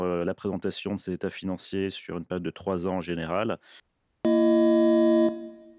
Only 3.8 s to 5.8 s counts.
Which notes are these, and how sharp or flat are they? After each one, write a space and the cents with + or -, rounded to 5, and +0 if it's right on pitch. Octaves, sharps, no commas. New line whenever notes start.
A#3 -20 E4 +30 D#5 +0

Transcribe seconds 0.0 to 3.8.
la présentation de ses états financiers sur une période de trois ans en général,